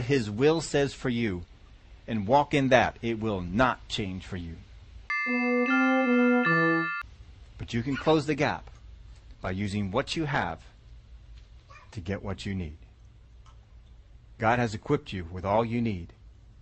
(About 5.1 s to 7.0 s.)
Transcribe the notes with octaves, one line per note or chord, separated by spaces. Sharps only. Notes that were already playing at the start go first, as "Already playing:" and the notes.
Already playing: D6 A6 C7 E7
B3
C4 F6 A6 E7
B3
E3 D6 A6 E7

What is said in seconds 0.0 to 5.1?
His will says for you, and walk in that, it will not change for you.